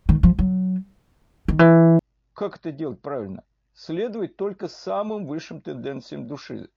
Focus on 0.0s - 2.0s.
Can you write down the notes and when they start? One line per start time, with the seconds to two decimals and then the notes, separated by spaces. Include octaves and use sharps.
0.09 D#3
0.23 F3
0.39 F#3
1.48 D#3
1.59 E3